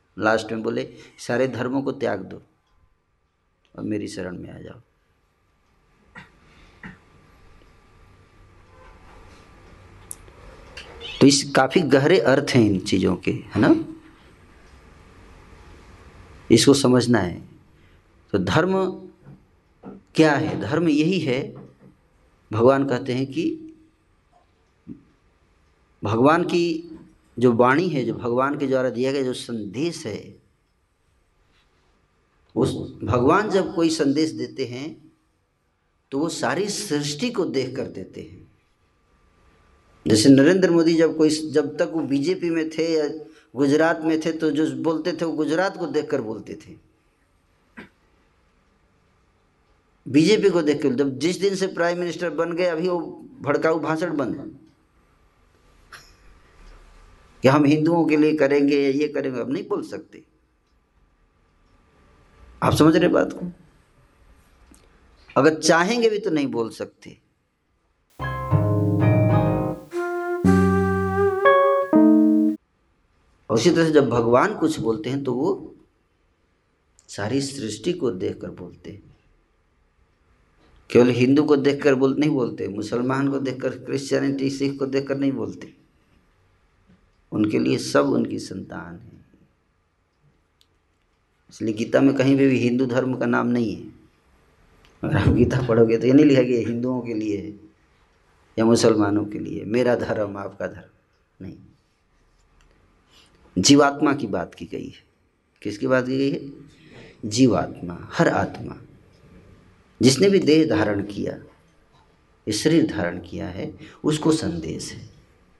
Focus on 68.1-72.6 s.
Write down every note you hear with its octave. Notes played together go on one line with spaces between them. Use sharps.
C2 C6 G#6
G#2 D3 F3
F1 A2 F#3 D#5 D7
G#1 F#4 C5 G#5 D#6
A#1
F4
F#2 G4
C#5 C#6 G#6
A3 D#4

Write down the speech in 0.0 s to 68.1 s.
लास्ट में बोले, सारे धर्मों को त्याग दो और मेरी शरण में आ जाओ। तो इस काफ़ी गहरे अर्थ हैं इन चीज़ों के, है ना? इसको समझना है। तो धर्म क्या है? धर्म यही है भगवान कहते हैं कि भगवान की जो वाणी है, जो भगवान के द्वारा दिया गया जो संदेश है, उस भगवान जब कोई संदेश देते हैं तो वो सारी सृष्टि को देख कर देते हैं। जैसे नरेंद्र मोदी जब कोई, जब तक वो बीजेपी में थे या गुजरात में थे तो जो बोलते थे वो गुजरात को देखकर बोलते थे। बीजेपी को देख के जब जिस दिन से प्राइम मिनिस्टर बन गए, अभी वो भड़काऊ भाषण बंद कि हम हिंदुओं के लिए करेंगे, या ये करेंगे अब नहीं बोल सकते। आप समझ रहे बात को? अगर चाहेंगे भी तो नहीं बोल सकते।